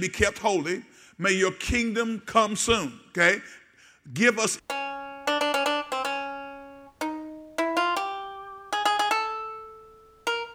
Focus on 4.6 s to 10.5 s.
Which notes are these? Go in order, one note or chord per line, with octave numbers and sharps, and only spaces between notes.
C#4
D4
D4
C#4
D4
C4
C#4
D#4
E4
F4
G4
G#4
G#4
G#4
A4
A#4